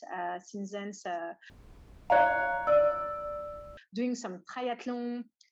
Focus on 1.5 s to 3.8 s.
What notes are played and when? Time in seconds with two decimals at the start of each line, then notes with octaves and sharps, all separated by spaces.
2.10 C#5 F5 A#5 F#6
2.67 D5 E6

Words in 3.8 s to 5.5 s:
doing some triathlon,